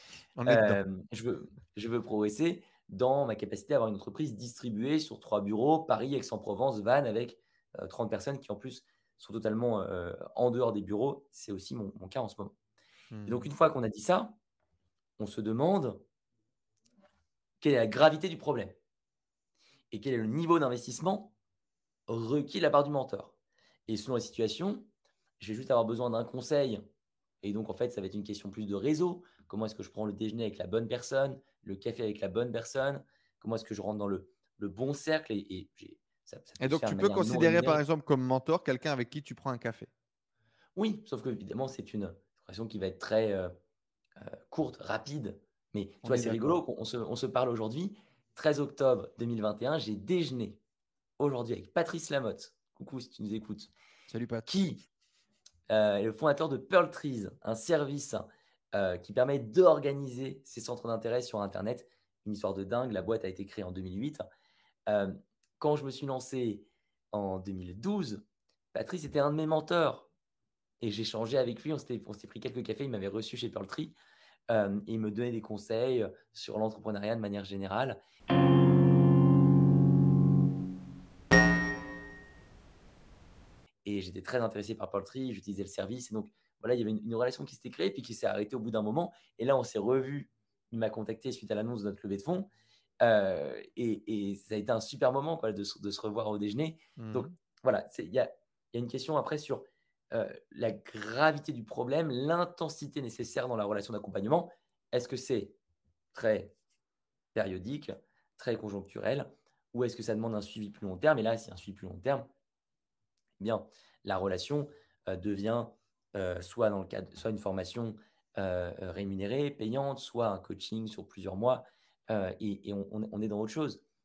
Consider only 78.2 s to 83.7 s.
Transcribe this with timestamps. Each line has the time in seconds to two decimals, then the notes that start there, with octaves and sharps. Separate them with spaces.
78.30 F#2 C#3 C4 F4
81.31 A#1 A#6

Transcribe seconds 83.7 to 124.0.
Et j'étais très intéressé par Pearl Tree, j'utilisais le service. Et donc, voilà, il y avait une, une relation qui s'était créée, puis qui s'est arrêtée au bout d'un moment. Et là, on s'est revus il m'a contacté suite à l'annonce de notre levée de fonds. Euh, et, ça a été un super moment quoi, de, se revoir au déjeuner. Mhm. Donc voilà, il y a, une question après sur euh, la gravité du problème, l'intensité nécessaire dans la relation d'accompagnement. est-ce que c'est très périodique, très conjoncturel, ou est-ce que ça demande un suivi plus long terme? Et là, si un suivi plus long terme, eh bien, la relation euh, devient euh, soit dans le cadre, soit une formation rémunérée, payante, soit un coaching sur plusieurs mois, et, on, est dans autre chose.